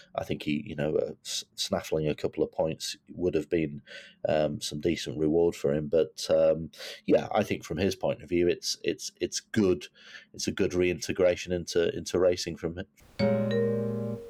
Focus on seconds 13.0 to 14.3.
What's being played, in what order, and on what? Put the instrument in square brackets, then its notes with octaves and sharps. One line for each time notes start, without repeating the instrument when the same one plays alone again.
[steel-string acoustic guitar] A#2 G3 G#3 [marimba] C#5
[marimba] A#4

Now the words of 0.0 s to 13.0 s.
I think he, you know, uh, snaffling a couple of points would have been um, some decent reward for him. But um, yeah, I think from his point of view, it's it's it's good. It's a good reintegration into into racing from